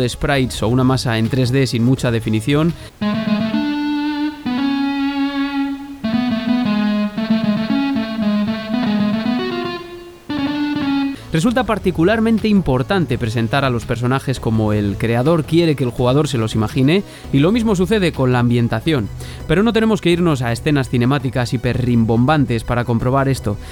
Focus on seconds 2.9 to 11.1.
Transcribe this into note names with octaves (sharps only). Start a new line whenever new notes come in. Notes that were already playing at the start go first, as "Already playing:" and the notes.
G#3
A3
G#3
A3
D4
B3
C#4
A3
B3
A3
B3
G#3
A3
A3
G#3
A3
C#4
A3
G#3
A3
B3
A3
G#3
G#3
A3
B3
F#4
F4
F4
D4
C#4
D4
D4
C#4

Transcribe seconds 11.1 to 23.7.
resulta particularmente importante presentar a los personajes como el creador quiere que el jugador se los imagine, y lo mismo sucede con la ambientación. Pero no tenemos que irnos a escenas cinemáticas hiperrimbombantes para comprobar esto,